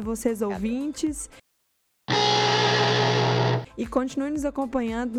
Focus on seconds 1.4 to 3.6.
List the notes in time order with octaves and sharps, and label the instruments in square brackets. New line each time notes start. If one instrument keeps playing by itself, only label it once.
[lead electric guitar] B1 G#4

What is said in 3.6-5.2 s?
E continue nos acompanhando